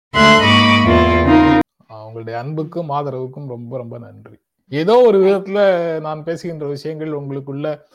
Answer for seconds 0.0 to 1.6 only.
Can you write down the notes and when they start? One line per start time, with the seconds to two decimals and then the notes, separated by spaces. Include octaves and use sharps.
0.14 D2 G#3 A4 E5 C6 F#6
0.42 G#2 A#3 D#5 B5 C#6 D6
0.85 E2 A#3 E4 F4
1.24 C#3 C4 D#4 F4 A#4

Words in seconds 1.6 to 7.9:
உங்களுடைய அன்புக்கும் ஆதரவுக்கும் ரொம்ப ரொம்ப நன்றி. ஏதோ ஒரு விதத்துல நான் பேசுகின்ற விஷயங்கள் உங்களுக்குள்ள